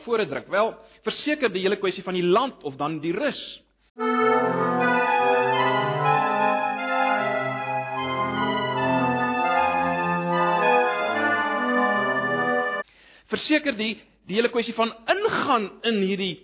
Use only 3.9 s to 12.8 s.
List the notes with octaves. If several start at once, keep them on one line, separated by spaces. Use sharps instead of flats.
B3 A4
C3
F3
B3
B3 B4
A5
B3
G#5
C3
G#5
A5
C3
C6
G#3 B5
D3
C4
G#5
A5
G#3
A5
C4 G#5
C4
C4 F5
A5
G#3 G#5
F5
C3 E5
C3
C3 G#5
C3
F2 C6
G#3
C3 B5
C3
F2 A5
B3
B3 A5
F3
F5
F2 G#5
F3
A5
F3
F3
B5
G#3 A5
B3
G#5
G#3
F5
A2
D4 D5
G#3
B3
G#3
C3
E2
B3
G#3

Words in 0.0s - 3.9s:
vore druk? Wel, verseker die hele kwessie van die land of dan die rus.